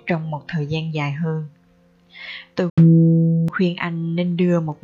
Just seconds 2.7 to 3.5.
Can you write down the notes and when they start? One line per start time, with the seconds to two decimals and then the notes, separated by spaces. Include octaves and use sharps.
2.78 E3